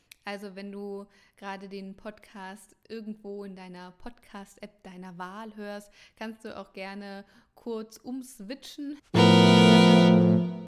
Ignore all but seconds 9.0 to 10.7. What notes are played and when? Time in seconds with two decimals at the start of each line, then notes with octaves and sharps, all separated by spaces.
9.15 A2 F3 A3 B3 A#4